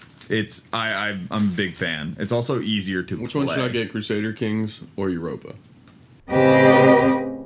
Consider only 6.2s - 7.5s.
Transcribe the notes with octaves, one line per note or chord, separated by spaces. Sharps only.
A2 C#3 C4 G4 B4 D#5